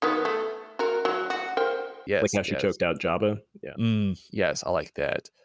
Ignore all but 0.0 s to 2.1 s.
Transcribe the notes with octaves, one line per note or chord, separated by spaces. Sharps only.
D#3 F#3 B3
A3
F#4 A#4
F#3
F#4
A#4 C5 G5